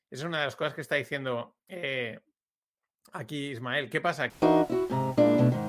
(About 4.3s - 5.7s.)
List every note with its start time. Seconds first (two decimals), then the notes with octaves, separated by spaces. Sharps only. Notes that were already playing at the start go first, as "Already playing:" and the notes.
4.42 E3 D4 D#4 F#4 A#4 D#5
4.70 E4 F#4
4.90 G#2 C3 A#5
5.17 A#2 G#3 A#3 D4 E4
5.38 B2 A3 D4
5.52 G#2 D#3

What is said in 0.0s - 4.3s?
Esa es una de las cosas que está diciendo eh, Aquí, Ismael, ¿qué pasa?